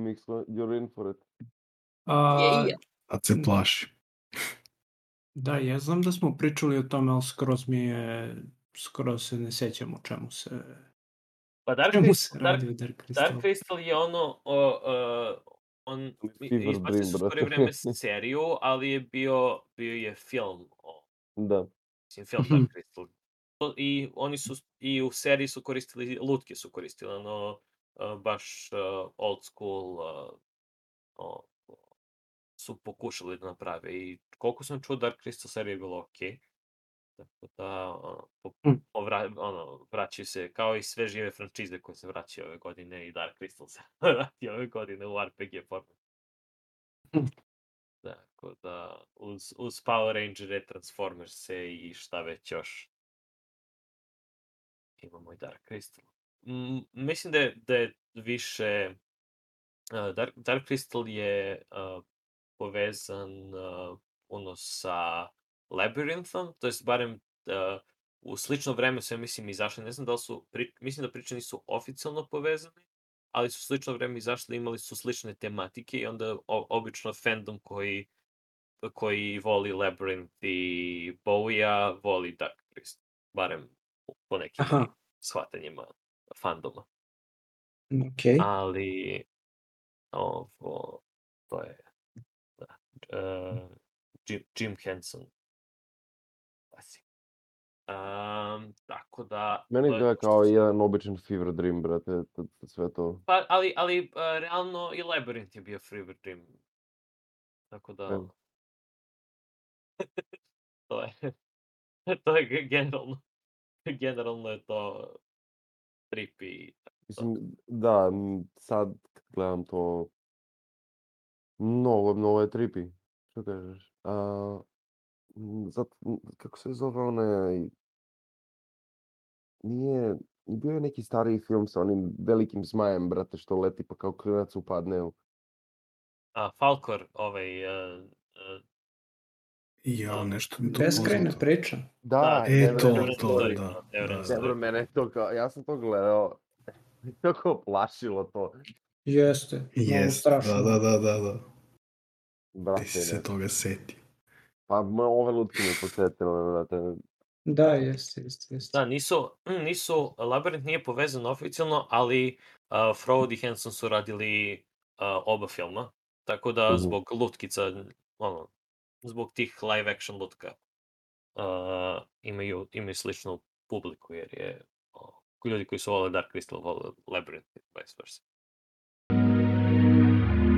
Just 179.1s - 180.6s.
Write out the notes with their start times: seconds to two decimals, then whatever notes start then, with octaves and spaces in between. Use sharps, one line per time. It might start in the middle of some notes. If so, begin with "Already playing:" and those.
Already playing: G#2 F#3 B3 D#4 A#4
180.16 D#2 D3 G#3 B3 F4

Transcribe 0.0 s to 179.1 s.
Mix. You're in for it. A, Sad se plaši. Da, ja znam da smo pričali o tome, ali skroz mi je, skroz se ne sećam o čemu se, Pa Dark čemu Crystal, se Dark, radi u Dark Crystal. Dark Crystal je ono, o, uh, on izbacio se skoro vreme seriju, ali je bio, bio je film o Da. Mislim, film Dark Crystal. I oni su, i u seriji su koristili, lutke su koristili, ono, uh, baš uh, old school uh, o, o- su pokušali da naprave i koliko sam čuo Dark Crystal serija je bilo okej. Tako da, ono, po, povra, ono, vraćaju se, kao i sve žive frančize koje se vraćaju ove godine i Dark Crystal se vrati ove godine u RPG formu. Mm. Tako da, uz, uz Power Rangere, Transformerse i šta već još. Imamo i Dark Crystal. Mm, mislim da je, da je više... Uh, Dark, Dark Crystal je uh, povezan uh, puno sa Labyrinthom, to jest barem uh, u slično vreme su, ja mislim, izašli, ne znam da li su, pri, mislim da priče nisu oficijalno povezane, ali su slično vreme izašli, imali su slične tematike i onda o, obično fandom koji koji voli Labyrinth i Bowie-a, voli Dark Crystal. Barem po nekim Aha. shvatanjima fandoma. Okej. Ali, ovo, to je, uh, Jim, Jim Henson. Pasi. Um, tako da... Meni to je kao jedan običan fever dream, brate, sve to. Pa, ali, ali uh, realno i Labyrinth je bio Fever Dream. Tako da... Evo. to je... to je ge- generalno... generalno je to trippy. Mislim, da, sad gledam to, mnogo, mnogo je trippy. Što kažeš? A, m, zato, m, kako se zove onaj, nije, bio je neki stariji film sa onim velikim zmajem, brate, što leti pa kao klinac upadne u... A, Falkor, ovaj... Uh, uh, Ja, nešto mi to Beskrajna poznato. priča. Da, e, Neverending to, Neverending to, Story, da, Neverending da, Story. Dobro, mene je to kao, ja sam to gledao, tako plašilo to, Jeste. Malo Jest, strašno. da, da, da, da, da. brate, Ti si se toga setio. Pa ma, ove lutke me podsjetile, brate. Da, jeste, jeste, jeste. Da, nisu, mm, nisu, Labyrinth nije povezan oficijalno, ali uh, Frode i Hanson su radili uh, oba filma, tako da Mhm. zbog lutkica, ono, zbog tih live action lutka uh, imaju, imaju sličnu publiku, jer je o, ljudi koji su vole Dark Crystal vole Labyrinth i vice versa.